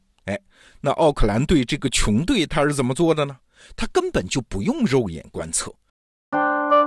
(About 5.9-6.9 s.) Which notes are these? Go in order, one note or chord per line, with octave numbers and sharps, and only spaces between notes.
D4 C5 G5
D5